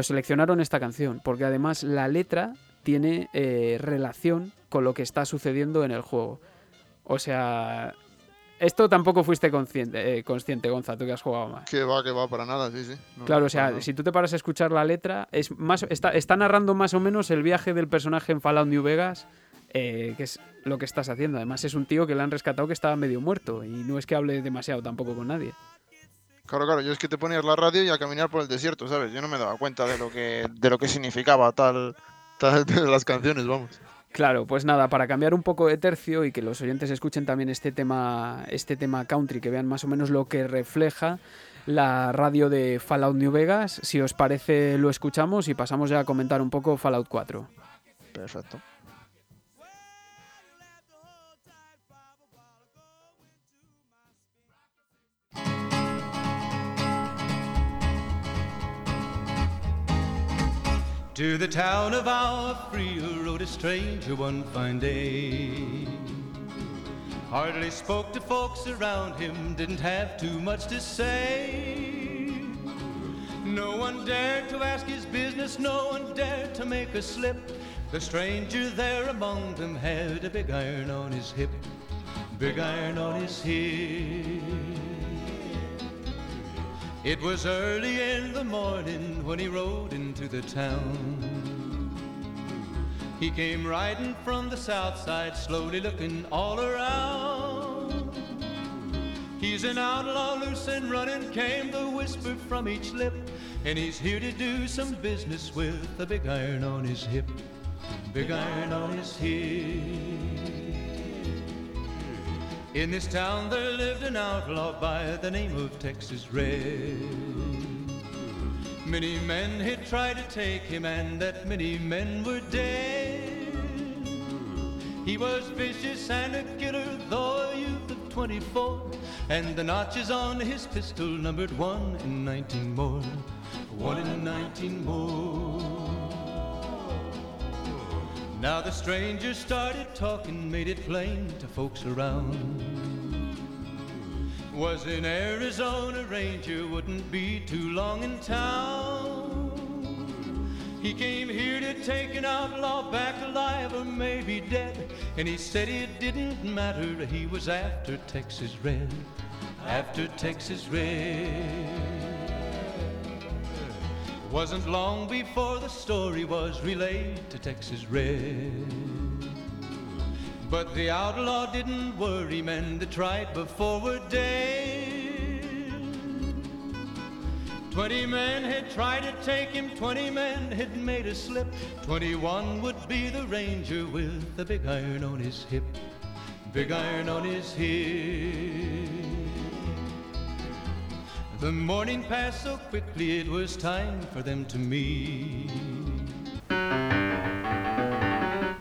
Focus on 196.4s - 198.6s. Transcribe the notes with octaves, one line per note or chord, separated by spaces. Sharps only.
F#3
C3
G2
F#2
G2
A2
G2
A2
B2
A2
G2
A2
F#3
G3
F#3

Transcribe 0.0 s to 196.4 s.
seleccionaron esta canción, porque además la letra tiene eh, relación con lo que está sucediendo en el juego. O sea, esto tampoco fuiste consciente, eh, consciente Gonza, tú que has jugado más. Que va, que va, para nada, sí, sí. No, Claro, o sea, si tú te paras a escuchar la letra, es más, está, está narrando más o menos el viaje del personaje en Fallout New Vegas, eh, que es lo que estás haciendo. Además, es un tío que le han rescatado que estaba medio muerto y no es que hable demasiado tampoco con nadie. Claro, claro, yo es que te ponías la radio y a caminar por el desierto, ¿sabes? Yo no me daba cuenta de lo que, de lo que significaba tal, las canciones, vamos. Claro, pues nada, para cambiar un poco de tercio y que los oyentes escuchen también este tema, este tema country, que vean más o menos lo que refleja la radio de Fallout New Vegas, si os parece lo escuchamos y pasamos ya a comentar un poco Fallout 4. Perfecto. To the town of our free rode a stranger one fine day. Hardly spoke to folks around him, didn't have too much to say. No one dared to ask his business, no one dared to make a slip. The stranger there among them had a big iron on his hip, big iron on his hip. It was early in the morning when he rode into the town. He came riding from the south side, slowly looking all around. He's an outlaw, loose and running, came the whisper from each lip. And he's here to do some business with a big iron on his hip, big iron on his hip. In this town there lived an outlaw by the name of Texas Red. Many men had tried to take him, and that many men were dead. He was vicious and a killer, though a youth of 24. And the notches on his pistol numbered one in 19 more. One in 19 more. Now the stranger started talking, made it plain to folks around. Was an Arizona Ranger, wouldn't be too long in town. He came here to take an outlaw back alive or maybe dead. And he said it didn't matter, he was after Texas Red. After Texas Red. Wasn't long before the story was relayed to Texas Red. But the outlaw didn't worry men that tried before were dead. Twenty men had tried to take him, twenty men had made a slip. Twenty-one would be the ranger with the big iron on his hip. Big iron on his hip. The morning passed so quickly, it was time for them to meet.